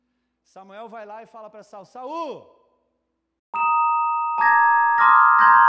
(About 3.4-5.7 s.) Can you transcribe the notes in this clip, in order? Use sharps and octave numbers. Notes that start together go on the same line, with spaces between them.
A#5 D#6 E7
A5 A#5 D6 G#6 A#6
A5 C6 D6 D#6 F6 A#6
A#5 C6 G6 G#6 A#6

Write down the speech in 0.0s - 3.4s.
Samuel vai lá e fala para Saul: Saul!